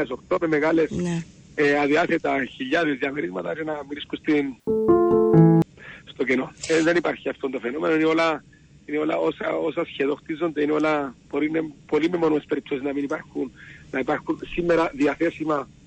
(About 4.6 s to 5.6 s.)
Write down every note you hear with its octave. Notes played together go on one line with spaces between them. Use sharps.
A3
F4
A3
E3